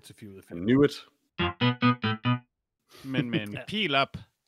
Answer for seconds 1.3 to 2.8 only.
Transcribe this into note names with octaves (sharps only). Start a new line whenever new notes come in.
F2 F3
B2 B3
B2 B3
A2 A3
B2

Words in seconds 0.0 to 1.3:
til 4 ud af 4. I knew it.